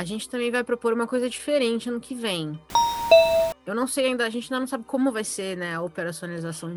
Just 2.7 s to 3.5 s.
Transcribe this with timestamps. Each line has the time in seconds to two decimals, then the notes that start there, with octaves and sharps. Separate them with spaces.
2.75 A#5
3.11 E5